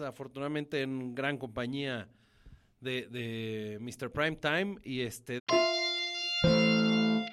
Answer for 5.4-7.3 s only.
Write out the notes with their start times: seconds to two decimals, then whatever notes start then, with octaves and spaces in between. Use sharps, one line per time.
5.49 F4 E5 F5 C6
6.44 E3 A3 C5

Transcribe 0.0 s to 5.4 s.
afortunadamente en gran compañía de, de Mr. Prime Time, y este